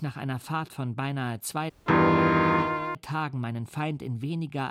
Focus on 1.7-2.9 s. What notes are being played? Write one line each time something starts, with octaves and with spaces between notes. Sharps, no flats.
E2 G2 D#3 F4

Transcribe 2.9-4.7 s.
Tagen meinen Feind in weniger